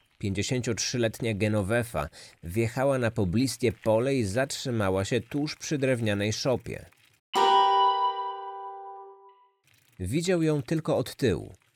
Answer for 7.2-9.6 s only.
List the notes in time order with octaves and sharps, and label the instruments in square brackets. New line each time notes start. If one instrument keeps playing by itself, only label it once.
[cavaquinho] G4 A#4 B4 [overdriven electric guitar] B5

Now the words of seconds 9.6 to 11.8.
Widział ją tylko od tyłu.